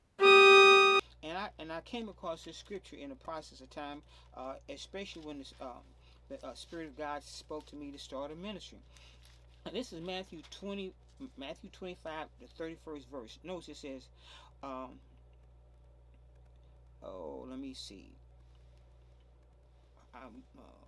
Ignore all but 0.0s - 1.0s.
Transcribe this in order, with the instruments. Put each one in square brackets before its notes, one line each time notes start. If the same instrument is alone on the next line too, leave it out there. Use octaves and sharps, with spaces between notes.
[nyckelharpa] G4 D#6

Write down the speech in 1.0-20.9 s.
And I and I came across this scripture in the process of time, uh, especially when this, um, the uh, Spirit of God spoke to me to start a ministry. And this is Matthew 20, Matthew 25, the 31st verse. Notice it says, um, oh, let me see. Um, uh,